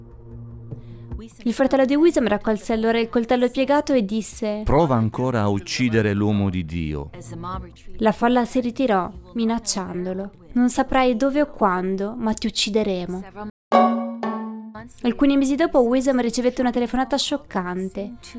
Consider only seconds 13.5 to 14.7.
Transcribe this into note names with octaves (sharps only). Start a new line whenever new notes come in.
A#3 C#5 F#5
A3